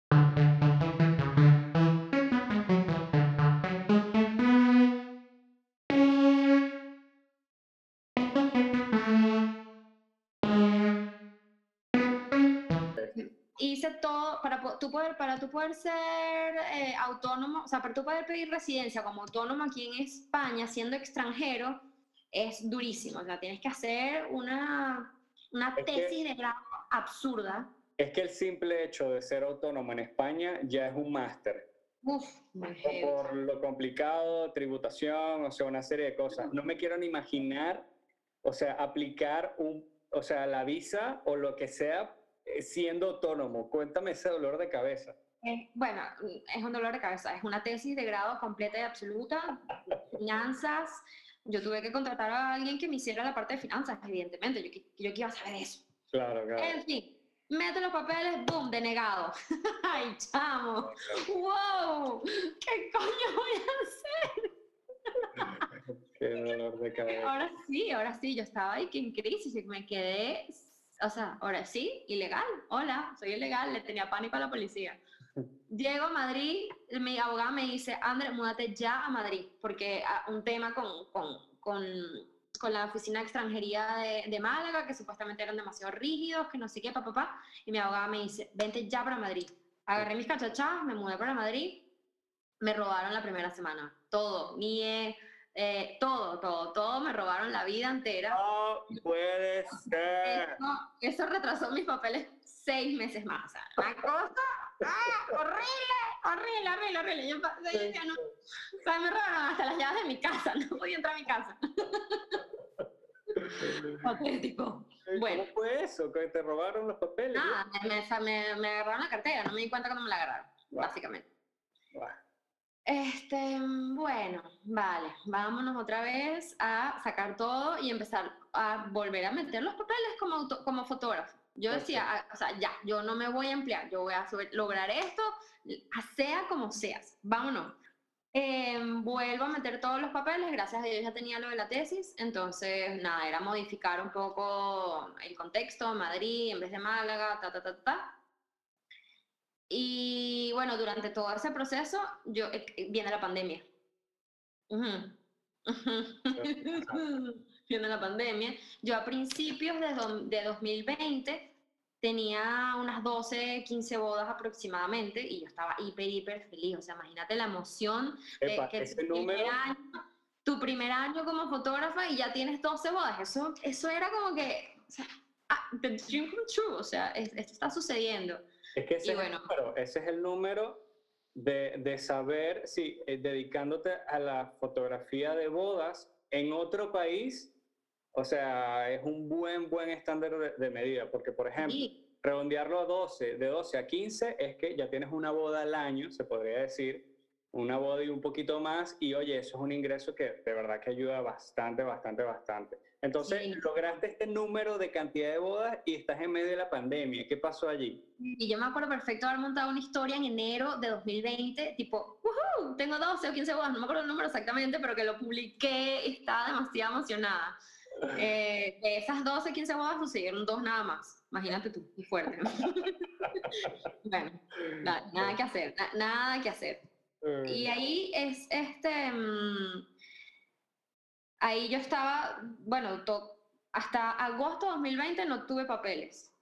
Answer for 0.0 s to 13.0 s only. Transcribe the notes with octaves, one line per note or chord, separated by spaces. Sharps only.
D3
D3
D3
E3
E3
C#3
D3
E3
C#4
B3
G#3
F#3
E3
D3
D3
F#3
G#3
A3
B3
C#4
B3
C#4
B3
B3
A3
G#3
B3
C#4
E3